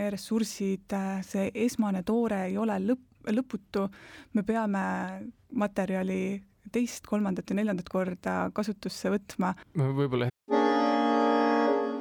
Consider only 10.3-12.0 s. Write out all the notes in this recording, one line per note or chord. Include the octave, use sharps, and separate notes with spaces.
A#3 C#4 D4 G#4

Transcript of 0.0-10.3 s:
meie ressursid äh,, see esmane toore ei ole lõpp, lõputu, me peame materjali teist, kolmandat ja neljandat korda kasutusse võtma. võib-olla